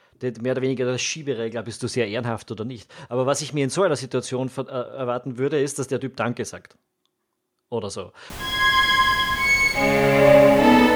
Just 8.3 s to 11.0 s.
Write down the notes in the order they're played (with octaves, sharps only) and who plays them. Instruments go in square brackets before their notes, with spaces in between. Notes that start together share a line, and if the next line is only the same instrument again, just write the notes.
[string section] C6 G#6
C#7
[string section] C#3 G#3 [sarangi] C#5
[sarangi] D5
[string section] B3 A4 [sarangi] D#4